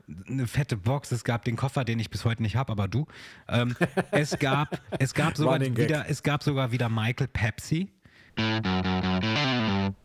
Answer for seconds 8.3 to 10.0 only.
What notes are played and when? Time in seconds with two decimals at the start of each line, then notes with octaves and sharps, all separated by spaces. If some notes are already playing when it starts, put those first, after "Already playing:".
8.38 A2
8.65 F#2
8.84 F#2
9.03 F#2
9.23 A2
9.36 D3
9.44 C3
9.52 B2
9.60 A2
9.68 G2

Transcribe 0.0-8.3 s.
eine fette Box, es gab den Koffer, den ich bis heute nicht habe, aber du. Ähm, es gab, es gab sogar wieder, es gab sogar wieder Michael Pepsi.